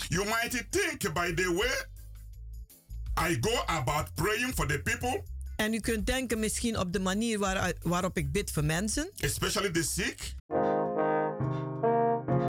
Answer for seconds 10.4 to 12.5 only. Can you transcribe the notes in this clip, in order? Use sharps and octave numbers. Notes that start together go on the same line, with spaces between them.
D#3 G#3 C4 F4
D#3
C3 D#3 G3
A#3
C#3 F3 A#3 C#4 F4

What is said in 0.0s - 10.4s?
You might think by the way I go about praying for the people, En u kunt denken misschien op de manier waar, waarop ik bid voor mensen. especially the sick,